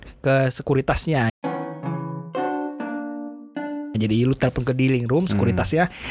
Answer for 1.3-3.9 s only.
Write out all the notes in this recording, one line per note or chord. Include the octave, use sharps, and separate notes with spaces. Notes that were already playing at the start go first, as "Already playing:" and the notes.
D#3 E3 B3 C#4
C#3 E3
D4 F#4 C5
A#3 D4
D4